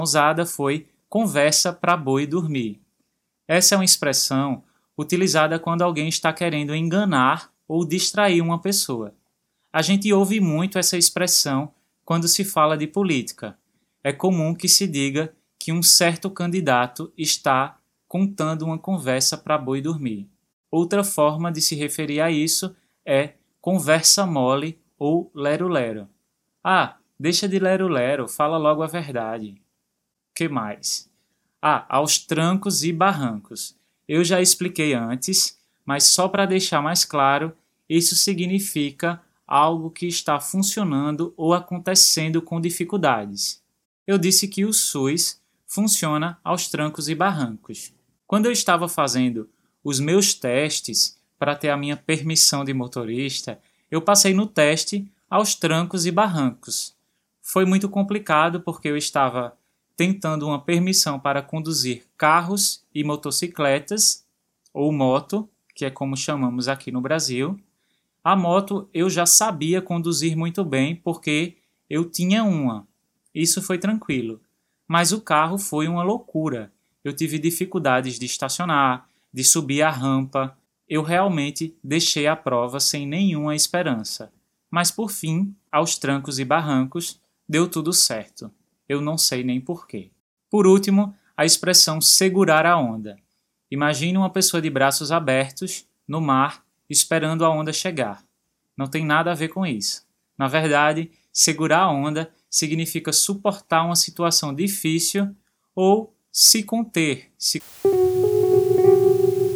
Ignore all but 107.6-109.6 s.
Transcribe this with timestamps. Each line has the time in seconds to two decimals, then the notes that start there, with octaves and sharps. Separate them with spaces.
107.85 G4
107.93 F#4
108.24 G#4
108.43 F#4
108.53 G4
108.78 F#4
108.84 G4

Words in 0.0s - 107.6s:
usada foi conversa para boi dormir. Essa é uma expressão utilizada quando alguém está querendo enganar ou distrair uma pessoa. A gente ouve muito essa expressão quando se fala de política. É comum que se diga que um certo candidato está contando uma conversa para boi dormir. Outra forma de se referir a isso é conversa mole ou lero-lero. Ah, deixa de lero-lero, fala logo a verdade. Que mais? Ah, aos trancos e barrancos. Eu já expliquei antes, mas só para deixar mais claro, isso significa algo que está funcionando ou acontecendo com dificuldades. Eu disse que o SUS funciona aos trancos e barrancos. Quando eu estava fazendo os meus testes para ter a minha permissão de motorista, eu passei no teste aos trancos e barrancos. Foi muito complicado porque eu estava tentando uma permissão para conduzir carros e motocicletas, ou moto, que é como chamamos aqui no Brasil. A moto eu já sabia conduzir muito bem porque eu tinha uma. Isso foi tranquilo. Mas o carro foi uma loucura. Eu tive dificuldades de estacionar, de subir a rampa. Eu realmente deixei a prova sem nenhuma esperança. Mas por fim, aos trancos e barrancos, deu tudo certo eu não sei nem porquê. Por último, a expressão segurar a onda. Imagine uma pessoa de braços abertos, no mar, esperando a onda chegar. Não tem nada a ver com isso. Na verdade, segurar a onda significa suportar uma situação difícil ou se conter, se